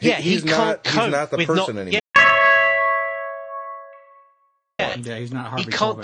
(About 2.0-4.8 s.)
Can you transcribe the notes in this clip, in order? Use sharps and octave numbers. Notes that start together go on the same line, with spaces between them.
C#5 E5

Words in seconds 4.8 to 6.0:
Yeah, Yeah, he's not Harvey he can't Kovacs.